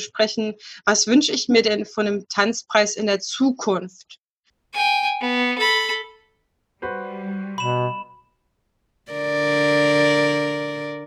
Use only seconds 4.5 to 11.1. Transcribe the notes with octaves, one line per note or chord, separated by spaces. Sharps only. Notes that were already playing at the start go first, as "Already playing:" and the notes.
G5 G#5
B3
A4 B5
G3 F#4 B4 C5
B2 B5 E7
D3 A#4 D5